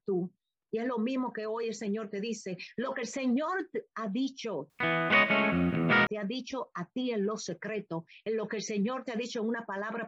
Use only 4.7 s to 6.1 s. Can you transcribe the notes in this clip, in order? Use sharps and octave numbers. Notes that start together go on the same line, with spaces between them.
E3 B3
G#3 B3 B4 C#5 D#5
G#3 A3 C#4
F2
B1 E2
B2 G#3 A#3 B3 G#4 A#4